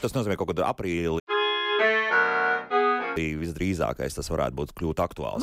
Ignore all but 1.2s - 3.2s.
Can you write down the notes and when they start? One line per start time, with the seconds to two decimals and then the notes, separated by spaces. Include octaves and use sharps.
1.29 F4 G#4
1.79 A3
2.10 D2 B2 F#3 A#4
2.70 B3 G#4
3.00 F3 A#3 C#4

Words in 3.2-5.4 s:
visdrīzākais tas varētu būt kļūt aktuāls.